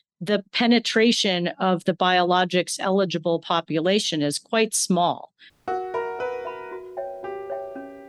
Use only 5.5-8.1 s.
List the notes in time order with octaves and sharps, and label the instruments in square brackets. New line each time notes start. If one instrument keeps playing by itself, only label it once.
[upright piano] F#4 [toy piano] A#4
[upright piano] A#4 [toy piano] E5 B5
[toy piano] A#4 [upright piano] B4
[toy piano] E5 B5
F#4
C#5 E5 G5
[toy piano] F#4 [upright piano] G4
[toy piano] C#5 E5 G5
C#4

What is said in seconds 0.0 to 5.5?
the penetration of the biologics eligible population is quite small.